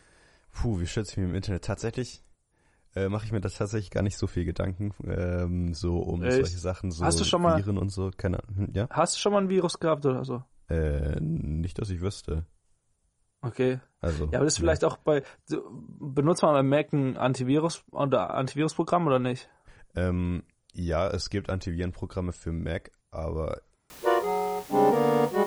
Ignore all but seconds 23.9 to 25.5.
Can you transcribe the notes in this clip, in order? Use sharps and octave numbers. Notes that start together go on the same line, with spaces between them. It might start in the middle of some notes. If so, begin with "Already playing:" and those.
F4 F#4 A#4 B4 D5
F#3 G#4
C#3 G3 G#3 C4 D4
D3 A#3 B3 A#4
G3 G#3 F#4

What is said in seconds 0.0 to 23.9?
Puh, wie schütze ich mich im Internet? Tatsächlich äh, mache ich mir da tatsächlich gar nicht so viel Gedanken, ähm, so um Echt? solche Sachen, so hast du schon mal, Viren und so, keine Ahnung, ja? Hast du schon mal ein Virus gehabt oder so? Äh, nicht, dass ich wüsste. Okay. Also. Ja, aber das ist vielleicht auch bei, benutzt man beim Mac ein Antivirus oder Antivirusprogramm oder nicht? Ähm, ja, es gibt Antivirenprogramme für Mac, aber